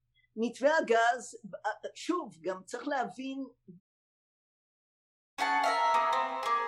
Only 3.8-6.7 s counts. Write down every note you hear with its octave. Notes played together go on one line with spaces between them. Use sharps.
C#4 G#4 F#5 A5
A#4 E5 F5
A#3 B3 G#4
C4
A#3 G#4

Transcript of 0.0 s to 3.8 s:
מתווה הגז, שוב, גם צריך להבין,